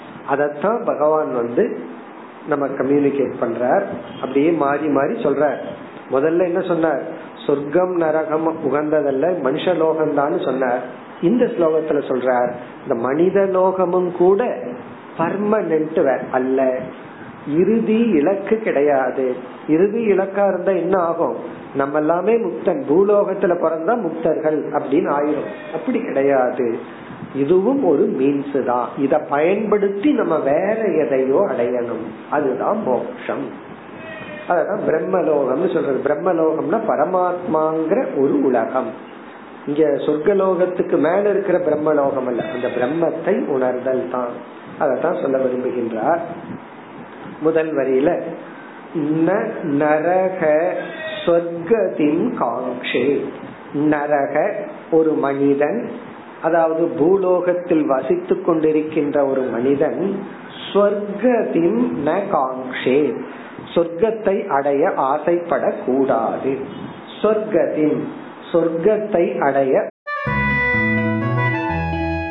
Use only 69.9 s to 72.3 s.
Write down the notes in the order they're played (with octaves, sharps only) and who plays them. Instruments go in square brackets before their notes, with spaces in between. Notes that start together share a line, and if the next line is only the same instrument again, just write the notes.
[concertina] D5
C#5
[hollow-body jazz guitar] C#2 [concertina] B4
[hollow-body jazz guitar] B3
A2
E4
[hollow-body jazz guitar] B2 [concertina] C#5
[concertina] B4
[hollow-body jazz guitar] E4
[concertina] A5
[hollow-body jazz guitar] E2 [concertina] G#5
[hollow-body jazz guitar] E4